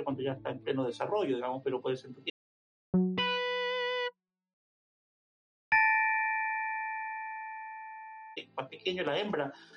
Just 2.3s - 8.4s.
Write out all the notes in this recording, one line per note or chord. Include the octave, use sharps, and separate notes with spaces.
F#3
B4
A5 A6 A#6 D7 D#7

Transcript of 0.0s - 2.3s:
cuando ya está en pleno desarrollo, digamos, pero puede ser